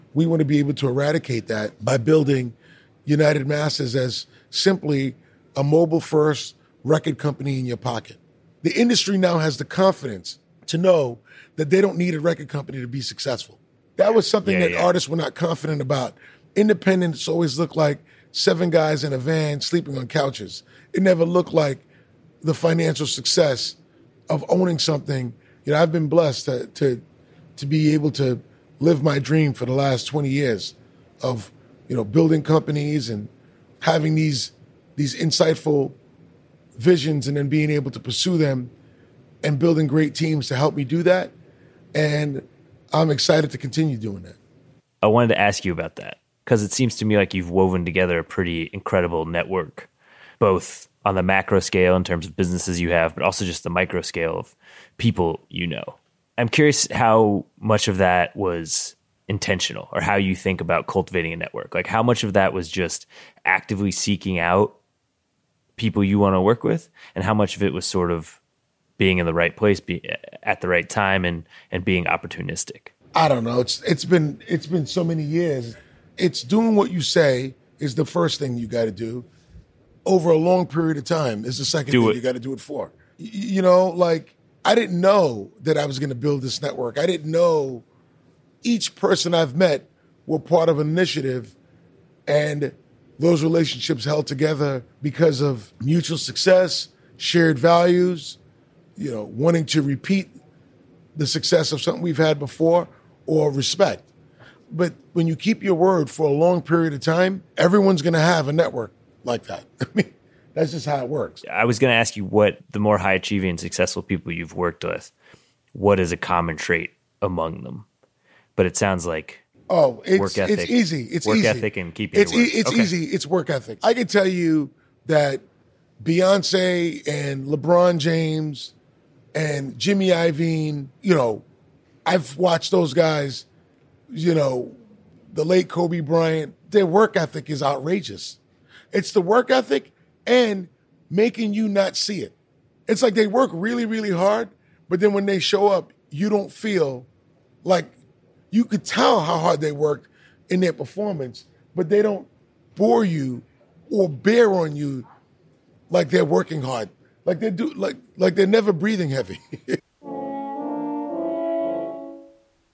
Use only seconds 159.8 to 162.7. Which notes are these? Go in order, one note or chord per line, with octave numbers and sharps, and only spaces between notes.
G2 D3 F3 A3 C#4
F2 E3 A#3 D4
G2 F3 C#4 E4
G2 D3 F3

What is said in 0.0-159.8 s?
we want to be able to eradicate that by building United Masters as simply a mobile first record company in your pocket. The industry now has the confidence to know that they don't need a record company to be successful. That was something yeah, that artists were not confident about. Independence always looked like seven guys in a van sleeping on couches. It never looked like the financial success of owning something. You know, I've been blessed to, to, to be able to live my dream for the last 20 years of, you know, building companies and having these, these insightful visions and then being able to pursue them and building great teams to help me do that. And I'm excited to continue doing that. I wanted to ask you about that because it seems to me like you've woven together a pretty incredible network, both on the macro scale in terms of businesses you have, but also just the micro scale of people you know. I'm curious how much of that was intentional or how you think about cultivating a network. Like how much of that was just actively seeking out people you want to work with and how much of it was sort of being in the right place be, at the right time and and being opportunistic. I don't know. It's it's been it's been so many years it's doing what you say is the first thing you got to do over a long period of time is the second do thing it. you got to do it for. Y- you know, like I didn't know that I was going to build this network. I didn't know each person I've met were part of an initiative and those relationships held together because of mutual success, shared values, you know, wanting to repeat the success of something we've had before or respect. But when you keep your word for a long period of time, everyone's going to have a network like that. I mean, that's just how it works. I was going to ask you what the more high achieving and successful people you've worked with, what is a common trait among them? But it sounds like Oh, it's Work ethic. it's easy. It's Work easy. ethic and keeping it's your word. e- it's Okay. easy. It's work ethic. I can tell you that Beyonce and LeBron James and Jimmy Iovine, you know, I've watched those guys, you know, the late Kobe Bryant, their work ethic is outrageous. It's the work ethic and making you not see it. It's like they work really, really hard, but then when they show up, you don't feel like you could tell how hard they worked in their performance, but they don't bore you or bear on you like they're working hard. Like they do like like they're never breathing heavy.